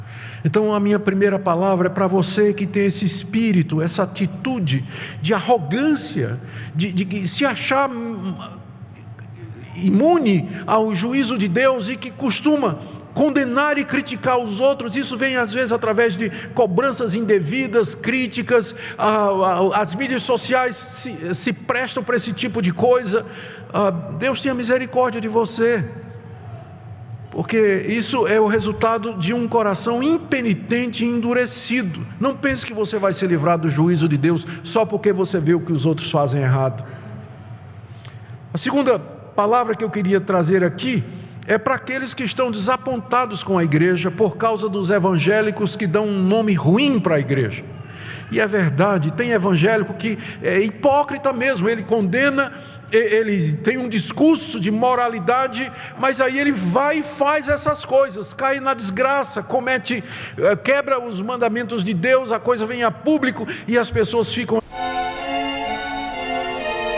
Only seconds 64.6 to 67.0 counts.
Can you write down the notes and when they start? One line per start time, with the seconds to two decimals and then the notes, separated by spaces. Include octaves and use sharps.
64.74 C4 F4 A4 F#5
65.21 C#4 A4 F5
65.68 A3 C#4 A4 F#5
66.14 C4 F#4 A4 F5
66.61 A#3 F4 A4 D#5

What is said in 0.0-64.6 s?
Então, a minha primeira palavra é para você que tem esse espírito, essa atitude de arrogância, de, de se achar imune ao juízo de Deus e que costuma condenar e criticar os outros, isso vem às vezes através de cobranças indevidas, críticas, as mídias sociais se, se prestam para esse tipo de coisa. Ah, Deus tenha misericórdia de você porque isso é o resultado de um coração impenitente e endurecido. Não pense que você vai se livrar do juízo de Deus só porque você vê o que os outros fazem errado. A segunda palavra que eu queria trazer aqui é para aqueles que estão desapontados com a igreja por causa dos evangélicos que dão um nome ruim para a igreja. E é verdade, tem evangélico que é hipócrita mesmo, ele condena ele tem um discurso de moralidade, mas aí ele vai e faz essas coisas, cai na desgraça, comete, eh, quebra os mandamentos de Deus, a coisa vem a público e as pessoas ficam